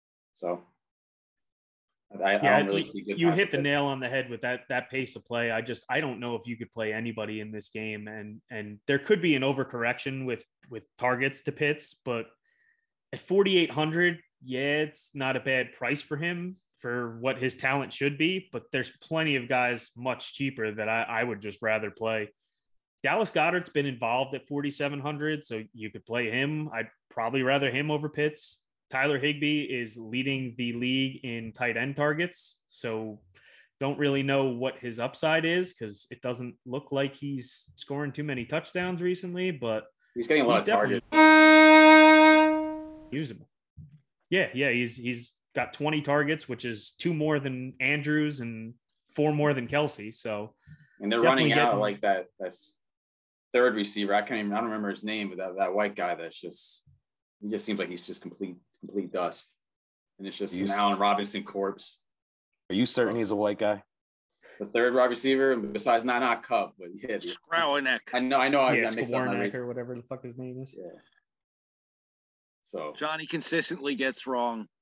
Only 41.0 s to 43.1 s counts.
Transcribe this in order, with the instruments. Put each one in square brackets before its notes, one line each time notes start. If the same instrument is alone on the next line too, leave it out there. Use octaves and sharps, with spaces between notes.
[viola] D#4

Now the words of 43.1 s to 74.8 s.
Usable. Yeah, yeah, he's he's got 20 targets, which is two more than Andrews and four more than Kelce. So and they're running out like that. That's third receiver. I can't even I don't remember his name, but that, that white guy that's just he just seems like he's just complete complete dust. And it's just an Allen Robinson corpse. Are you certain he's a white guy? The third wide receiver, besides not not Kupp, but yeah, Skowronek. I know, I know. Yeah, I, I mixed up or whatever the fuck his name is. Yeah. So Johnny consistently gets wrong